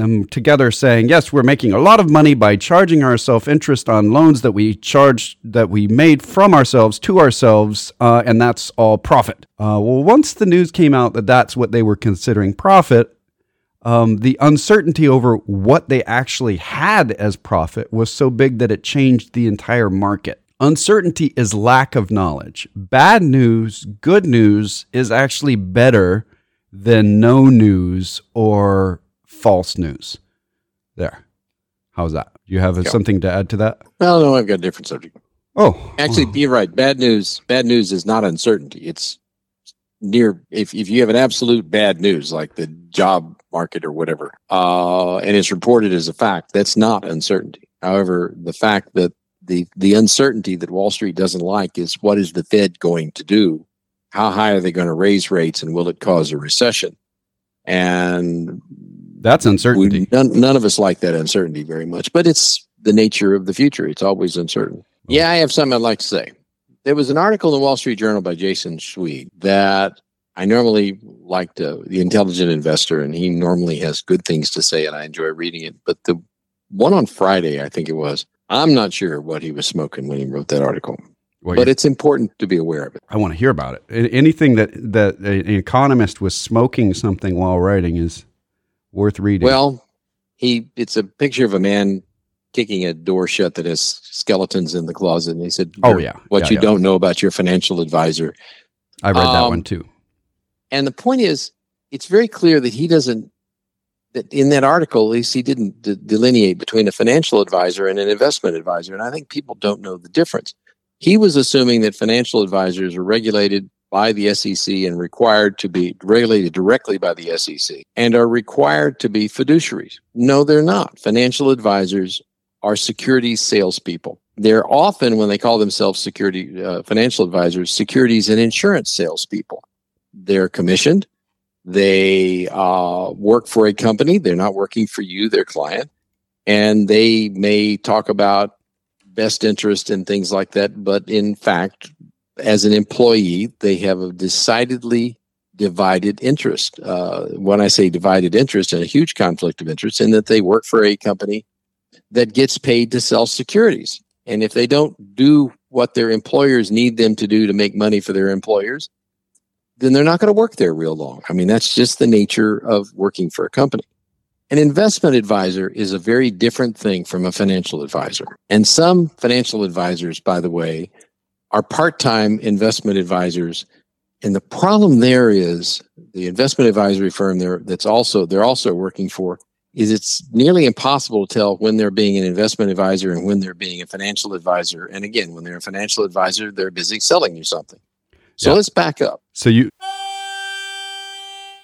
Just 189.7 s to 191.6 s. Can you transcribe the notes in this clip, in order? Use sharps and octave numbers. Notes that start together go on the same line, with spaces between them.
G4 G5